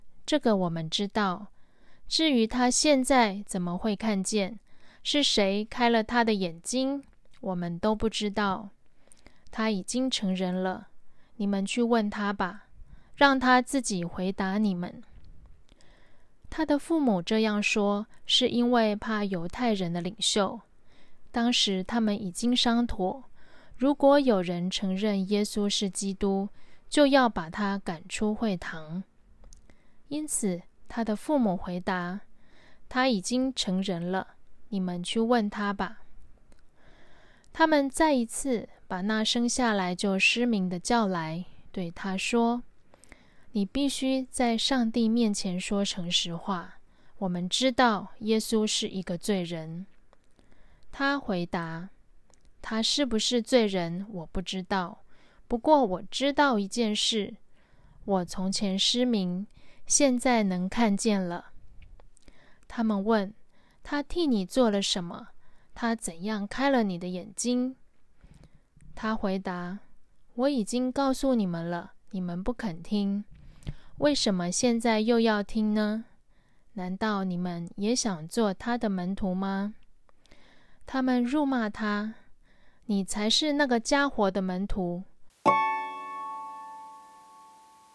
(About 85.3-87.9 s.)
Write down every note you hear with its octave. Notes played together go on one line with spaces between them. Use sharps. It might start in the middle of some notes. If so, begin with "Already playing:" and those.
A5 C#6